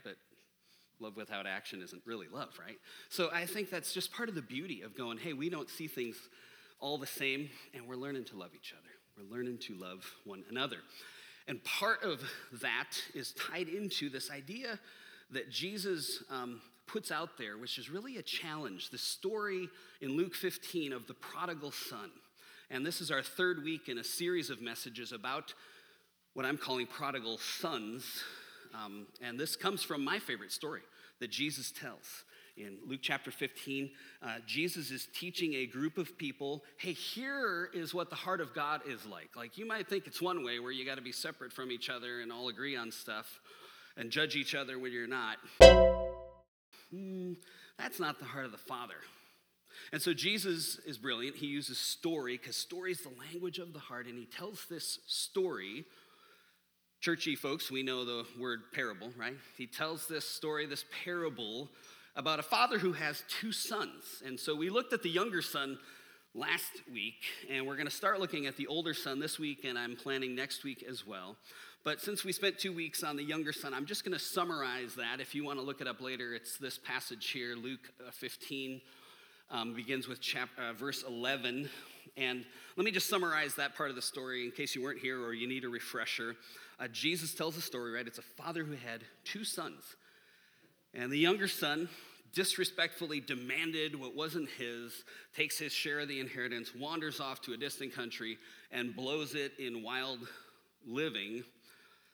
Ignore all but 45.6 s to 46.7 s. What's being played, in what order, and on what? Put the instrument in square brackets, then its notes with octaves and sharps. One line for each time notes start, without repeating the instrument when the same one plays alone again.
[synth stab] A#1 F#3 C5 E5 B5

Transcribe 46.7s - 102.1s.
Mm, that's not the heart of the Father. And so Jesus is brilliant. He uses story because story is the language of the heart, and he tells this story. Churchy folks, we know the word parable, right? He tells this story, this parable about a father who has two sons. And so we looked at the younger son last week, and we're going to start looking at the older son this week, and I'm planning next week as well. But since we spent two weeks on the younger son, I'm just going to summarize that. If you want to look it up later, it's this passage here, Luke uh, 15. Um, begins with uh, verse 11. And let me just summarize that part of the story in case you weren't here or you need a refresher. Uh, Jesus tells a story, right? It's a father who had two sons. And the younger son disrespectfully demanded what wasn't his, takes his share of the inheritance, wanders off to a distant country, and blows it in wild living.